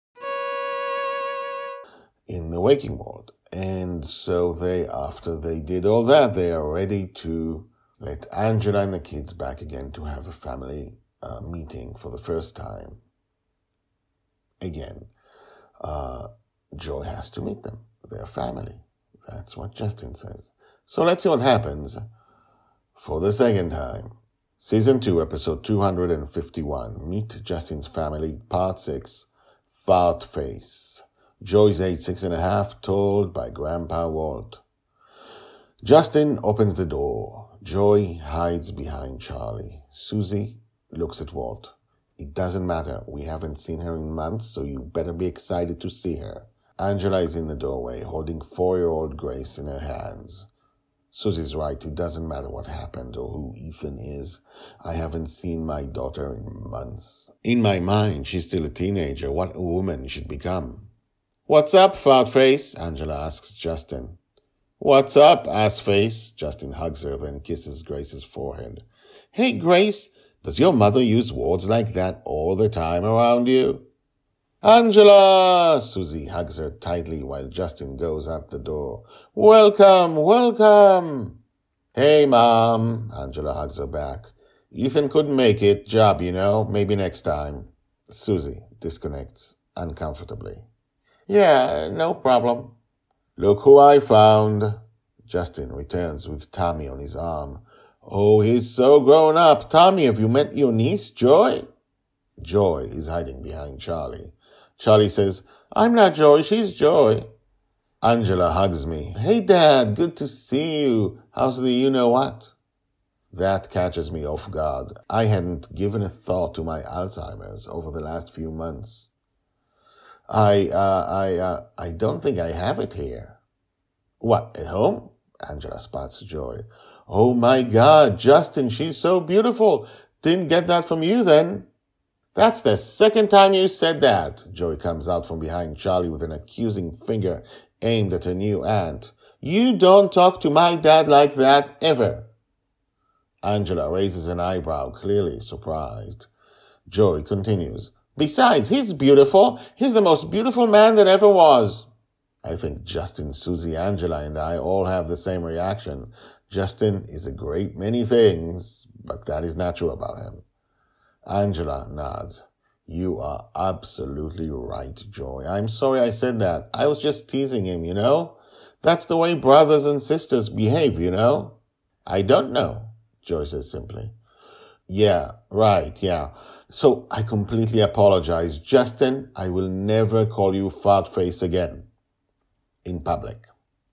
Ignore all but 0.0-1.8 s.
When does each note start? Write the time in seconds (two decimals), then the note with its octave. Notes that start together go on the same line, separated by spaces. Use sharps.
0.22 B4 C#5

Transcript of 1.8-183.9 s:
in the waking world. And so they, after they did all that, they are ready to let Angela and the kids back again to have a family uh, meeting for the first time. Again, uh, Joy has to meet them, their family. That's what Justin says. So let's see what happens for the second time. Season 2, episode 251. Meet Justin's Family, Part 6. Fart Face. Joy's age six and a half, told by Grandpa Walt. Justin opens the door. Joy hides behind Charlie. Susie looks at Walt. It doesn't matter. We haven't seen her in months, so you better be excited to see her. Angela is in the doorway, holding four year old Grace in her hands. Susie's right. It doesn't matter what happened or who Ethan is. I haven't seen my daughter in months. In my mind, she's still a teenager. What a woman should become. What's up, fat face? Angela asks Justin. What's up, ass face? Justin hugs her, then kisses Grace's forehead. Hey, Grace, does your mother use words like that all the time around you? Angela! Susie hugs her tightly while Justin goes out the door. Welcome, welcome! Hey, Mom! Angela hugs her back. Ethan couldn't make it. Job, you know. Maybe next time. Susie disconnects uncomfortably. Yeah, no problem. Look who I found. Justin returns with Tommy on his arm. Oh, he's so grown up. Tommy, have you met your niece, Joy? Joy is hiding behind Charlie. Charlie says, I'm not Joy, she's Joy. Angela hugs me. Hey, Dad, good to see you. How's the you know what? That catches me off guard. I hadn't given a thought to my Alzheimer's over the last few months. I, uh, I, uh, I don't think I have it here. What, at home? Angela spots Joy. Oh my God, Justin, she's so beautiful. Didn't get that from you then. That's the second time you said that. Joy comes out from behind Charlie with an accusing finger aimed at her new aunt. You don't talk to my dad like that ever. Angela raises an eyebrow, clearly surprised. Joy continues. Besides, he's beautiful. He's the most beautiful man that ever was. I think Justin, Susie, Angela, and I all have the same reaction. Justin is a great many things, but that is not true about him. Angela nods. You are absolutely right, Joy. I'm sorry I said that. I was just teasing him, you know? That's the way brothers and sisters behave, you know? I don't know, Joy says simply. Yeah, right, yeah. So I completely apologize. Justin, I will never call you fat face again. In public.